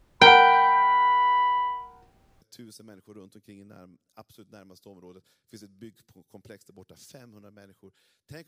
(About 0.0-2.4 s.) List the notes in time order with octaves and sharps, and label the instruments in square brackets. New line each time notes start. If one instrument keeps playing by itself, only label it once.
[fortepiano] A#4 F#5 [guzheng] G5 [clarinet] B5